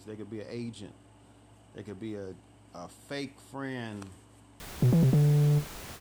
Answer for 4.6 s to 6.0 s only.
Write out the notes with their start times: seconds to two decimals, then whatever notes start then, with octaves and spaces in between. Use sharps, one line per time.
4.82 B2
4.93 E3
5.03 C3
5.13 D3